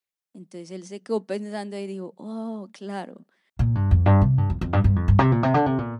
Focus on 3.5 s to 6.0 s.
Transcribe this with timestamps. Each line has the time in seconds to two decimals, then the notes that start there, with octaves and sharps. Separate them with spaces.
3.59 A#2
3.75 G2
3.91 F2
4.06 G2
4.21 C3
4.38 G2
4.50 F2
4.61 F2
4.73 G2
4.84 G2
4.96 F2
5.08 G2
5.19 C3
5.32 A#2
5.43 C3
5.54 D3
5.66 C3
5.78 A#2